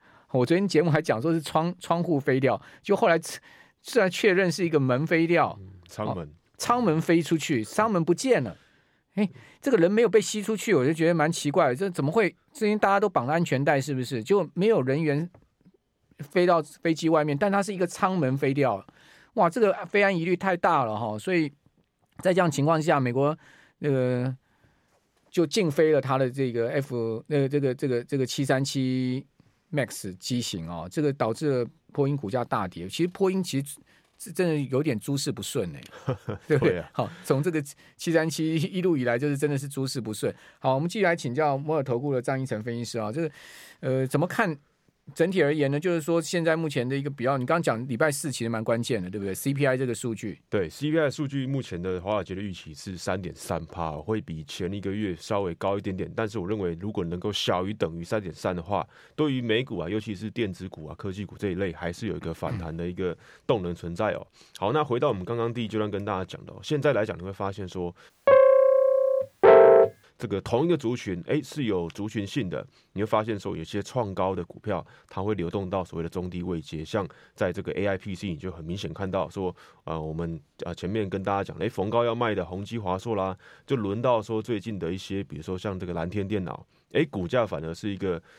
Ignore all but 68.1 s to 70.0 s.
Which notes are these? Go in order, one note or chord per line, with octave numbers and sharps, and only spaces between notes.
C5 C#5
G4 A4 A#4 C5 E5